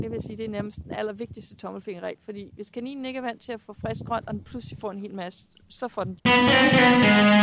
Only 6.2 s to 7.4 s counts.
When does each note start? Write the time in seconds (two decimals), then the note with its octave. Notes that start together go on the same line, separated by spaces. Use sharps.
6.26 B3
6.48 C#4
6.52 C4
6.73 C4
6.78 B3
7.03 G#3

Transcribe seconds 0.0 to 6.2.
Det vil sige, det er nærmest den allervigtigste tommelfingerregel, fordi hvis kaninen ikke er vant til at få frisk grønt, og den pludselig får en hel masse, så får den